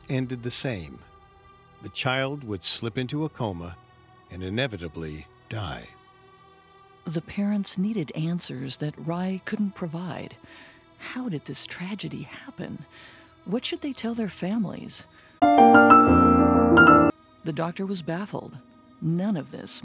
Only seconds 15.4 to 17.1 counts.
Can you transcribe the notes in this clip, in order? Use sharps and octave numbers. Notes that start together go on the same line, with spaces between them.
D4 F5
A#3 G5
D4 F6
D4 E6
F2
A#3
D4
A#3
E3
F6
D4 E6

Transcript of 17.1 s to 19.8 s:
The doctor was baffled. None of this